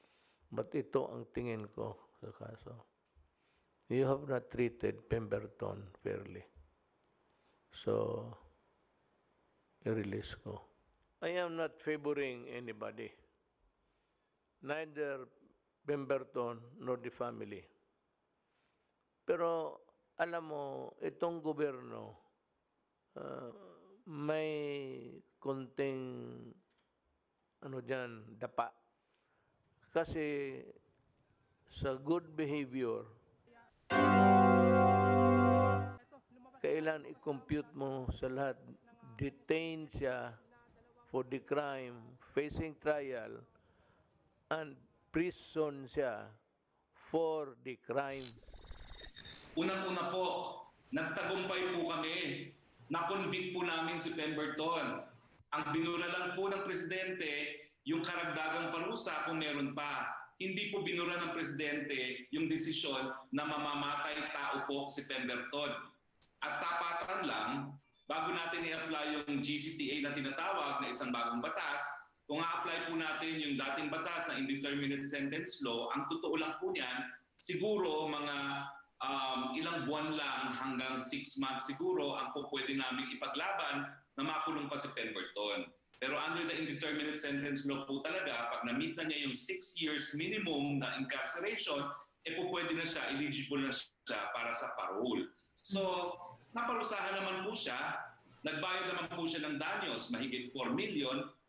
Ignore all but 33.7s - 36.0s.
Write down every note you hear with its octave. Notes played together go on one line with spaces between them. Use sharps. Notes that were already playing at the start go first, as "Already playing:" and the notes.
G2 B3 F#4 G4 C5 F5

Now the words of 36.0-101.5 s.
kailan i-compute mo sa lahat, detain siya for the crime, facing trial, and prison siya for the crime. Unang-una po, nagtagumpay po kami. Na-convict po namin si Pemberton. Ang binura lang po ng presidente, yung karagdagang parusa kung meron pa. Hindi po binura ng presidente yung desisyon na mamamatay tao po si Pemberton. At tapatan lang, bago natin i-apply yung GCTA na tinatawag na isang bagong batas, kung a-apply po natin yung dating batas na indeterminate sentence law, ang totoo lang po niyan, siguro mga um, ilang buwan lang hanggang six months siguro ang po pwede namin ipaglaban na makulong pa si Pemberton. Pero under the indeterminate sentence law po talaga, pag na-meet na niya yung 6 years minimum na incarceration, eh po pwede na siya, eligible na siya para sa parole. So, naparusahan naman po siya, nagbayad naman po siya ng danyos, mahigit 4 million,